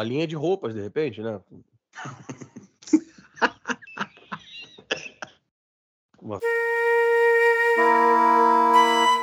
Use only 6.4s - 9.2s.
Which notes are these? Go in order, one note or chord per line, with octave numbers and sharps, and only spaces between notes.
A#4
A#3 E4
B5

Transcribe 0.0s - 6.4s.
linha de roupas, de repente, né? Mas,